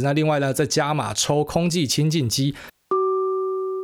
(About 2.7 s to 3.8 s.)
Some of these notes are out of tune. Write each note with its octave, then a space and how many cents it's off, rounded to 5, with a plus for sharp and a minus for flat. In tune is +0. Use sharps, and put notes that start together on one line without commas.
F#4 +40 D6 +10